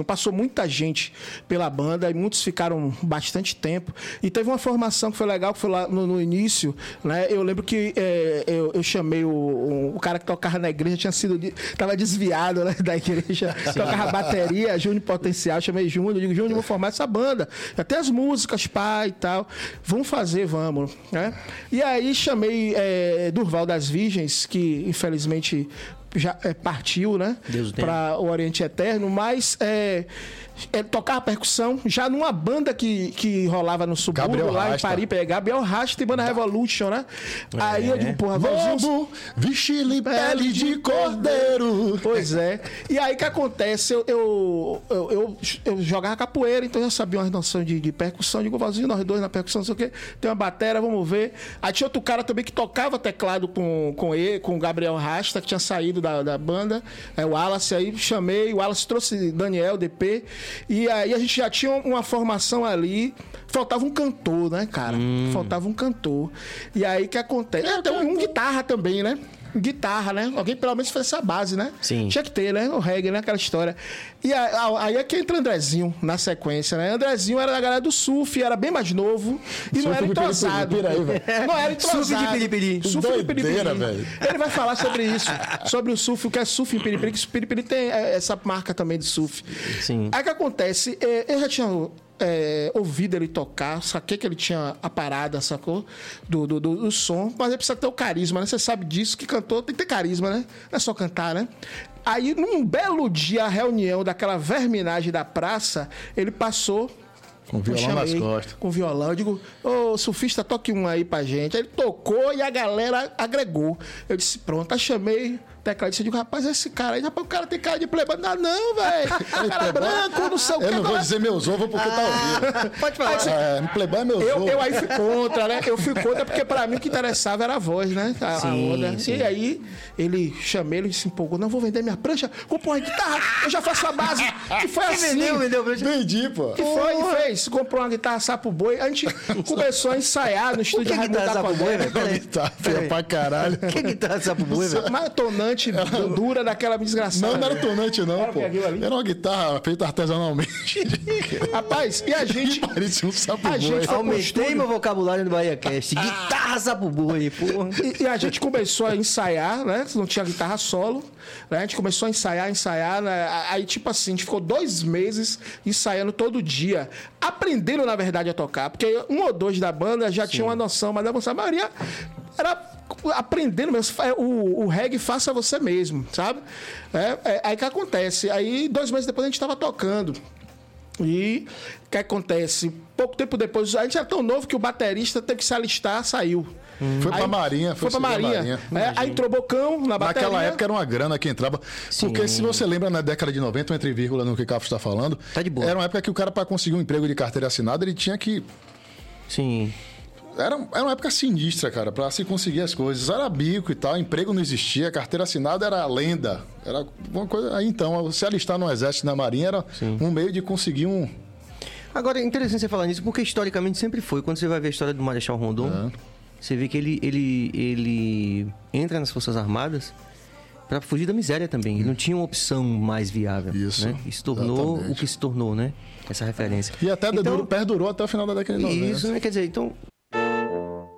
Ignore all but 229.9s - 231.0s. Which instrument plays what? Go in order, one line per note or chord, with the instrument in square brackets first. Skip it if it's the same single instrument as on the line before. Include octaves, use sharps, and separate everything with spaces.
[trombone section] A#2 [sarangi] A4
[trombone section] F2